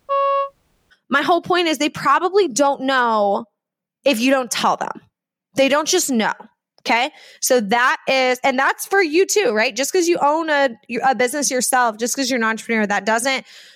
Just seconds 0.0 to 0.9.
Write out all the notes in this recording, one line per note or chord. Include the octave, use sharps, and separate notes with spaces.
C#5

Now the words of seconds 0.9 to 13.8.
my whole point is they probably don't know if you don't tell them. They don't just know. Okay. So that is, and that's for you too, right? Just because you own a, a business yourself, just because you're an entrepreneur, that doesn't